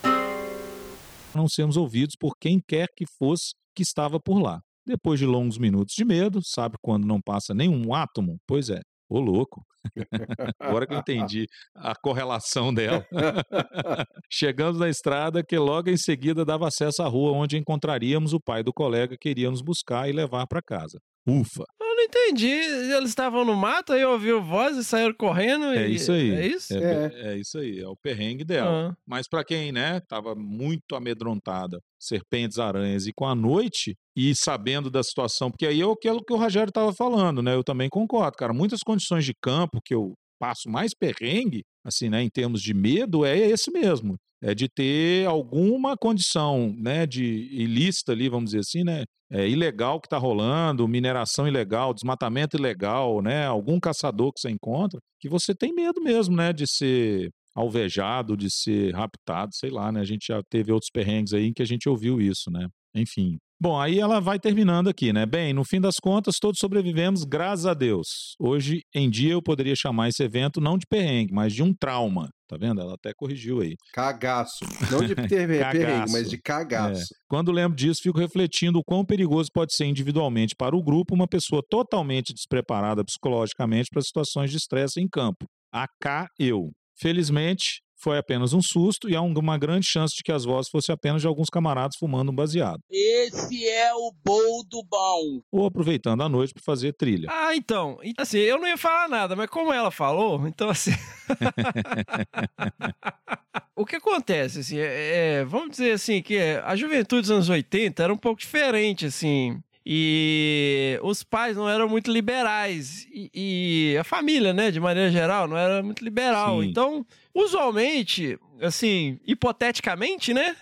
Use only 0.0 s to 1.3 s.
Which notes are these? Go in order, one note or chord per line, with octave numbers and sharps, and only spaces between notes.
G3 C4 F#4 G#4 C5